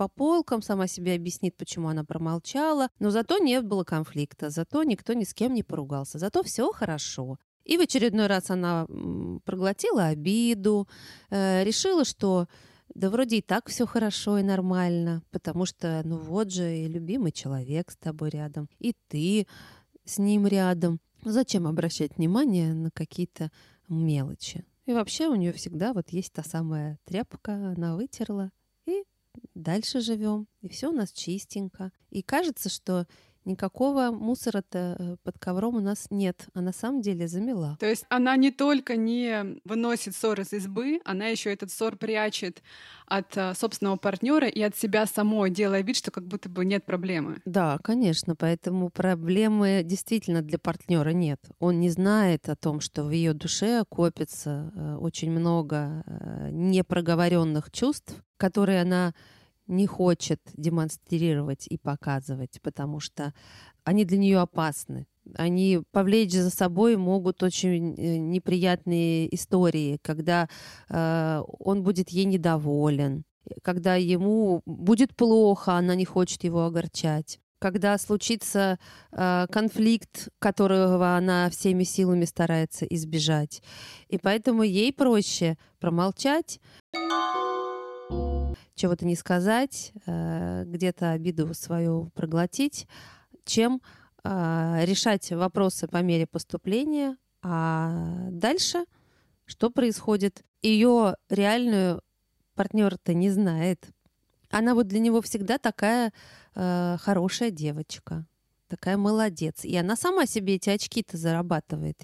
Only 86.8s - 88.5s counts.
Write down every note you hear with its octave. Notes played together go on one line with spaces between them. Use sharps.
E4 D5 F#5 D#6
G#5 C6 D6 F#6
F#4 B4
C#2 B3 F4